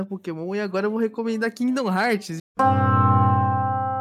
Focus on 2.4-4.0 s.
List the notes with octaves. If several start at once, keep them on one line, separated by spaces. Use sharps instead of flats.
G2 A#2 C4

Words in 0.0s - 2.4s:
Pokémon e agora eu vou recomendar Kingdom Hearts